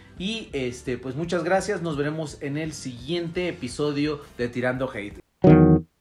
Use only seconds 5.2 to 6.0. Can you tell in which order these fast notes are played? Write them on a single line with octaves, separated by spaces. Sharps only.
F#3 D#3 E2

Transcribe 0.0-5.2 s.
Y este, pues muchas gracias. Nos veremos en el siguiente episodio de Tirando Hate.